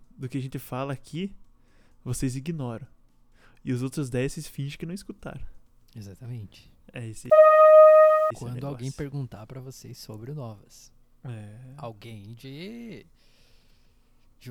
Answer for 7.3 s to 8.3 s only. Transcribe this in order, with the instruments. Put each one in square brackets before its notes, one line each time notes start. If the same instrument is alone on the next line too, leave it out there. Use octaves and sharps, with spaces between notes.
[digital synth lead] D#5